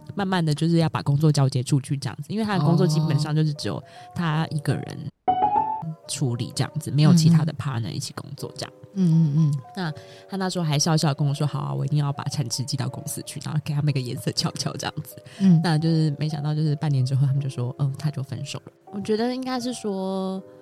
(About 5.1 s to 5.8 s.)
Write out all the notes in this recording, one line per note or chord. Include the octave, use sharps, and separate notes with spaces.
F#5
G#5
A5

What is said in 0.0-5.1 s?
慢慢的就是要把工作交接出去这样子，因为他的工作基本上就是只有他一个人